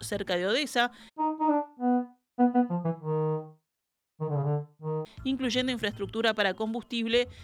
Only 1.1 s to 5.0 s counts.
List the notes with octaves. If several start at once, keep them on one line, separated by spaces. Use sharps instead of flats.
D#4
D#4
D4
B3
B3
B3
F3
E3
D#3
D#3
D3
C#3
D3
D#3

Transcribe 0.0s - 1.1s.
cerca de Odessa,